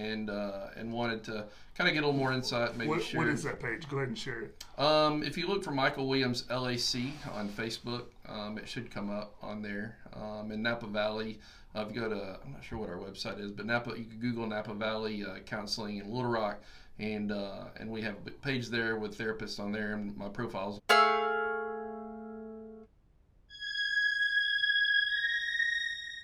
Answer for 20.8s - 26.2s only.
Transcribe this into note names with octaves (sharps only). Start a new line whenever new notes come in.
A3 G#4 F5 E6
G#6
A#6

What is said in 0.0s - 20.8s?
and uh, and wanted to kind of get a little more insight. Maybe What, share. what is that page? Go ahead and share it. Um, if you look for Michael Williams LAC on Facebook, um, it should come up on there. Um, in Napa Valley, uh, if you go to, I'm not sure what our website is, but Napa, you can Google Napa Valley uh, Counseling in Little Rock, and uh, and we have a page there with therapists on there, and my profile's